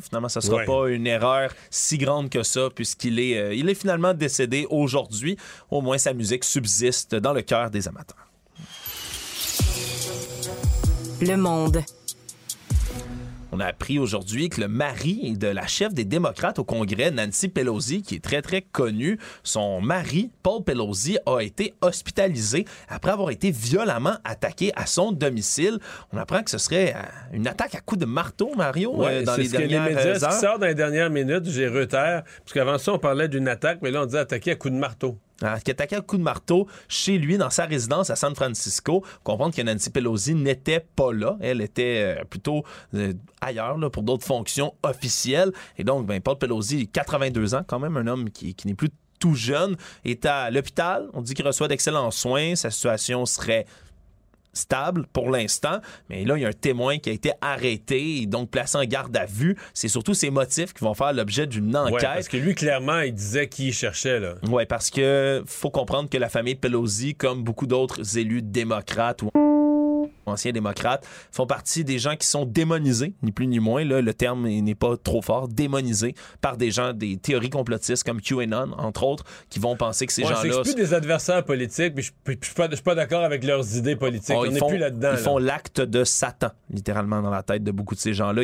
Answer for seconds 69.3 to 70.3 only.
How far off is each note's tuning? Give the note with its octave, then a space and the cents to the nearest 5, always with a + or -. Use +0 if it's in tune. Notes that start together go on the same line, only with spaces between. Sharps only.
D4 +10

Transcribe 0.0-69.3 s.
Finalement, ça sera Ouais. pas une erreur si grande que ça, puisqu'il est, euh, il est finalement décédé aujourd'hui. Au moins, sa musique subsiste dans le cœur des amateurs. Le monde. On a appris aujourd'hui que le mari de la chef des démocrates au Congrès, Nancy Pelosi, qui est très très connue, son mari, Paul Pelosi, a été hospitalisé après avoir été violemment attaqué à son domicile. On apprend que ce serait euh, une attaque à coups de marteau, Mario, Ouais, euh, dans les ce que dernières médias, euh, ce qui heures. sort dans les dernières minutes, j'ai Reuters, parce qu'avant ça, on parlait d'une attaque, mais là, on disait attaquer à coups de marteau. Ah, qui attaquait un coup de marteau chez lui dans sa résidence à San Francisco. Comprendre que Nancy Pelosi n'était pas là. Elle était euh, plutôt euh, ailleurs là, pour d'autres fonctions officielles. Et donc, ben, Paul Pelosi, 82 ans, quand même un homme qui n'est plus tout jeune, est à l'hôpital. On dit qu'il reçoit d'excellents soins. Sa situation serait stable pour l'instant, mais là, il y a un témoin qui a été arrêté et donc placé en garde à vue. C'est surtout ses motifs qui vont faire l'objet d'une enquête. Ouais, parce que lui, clairement, il disait qui il cherchait. Là. Oui, parce que faut comprendre que la famille Pelosi, comme beaucoup d'autres élus démocrates ou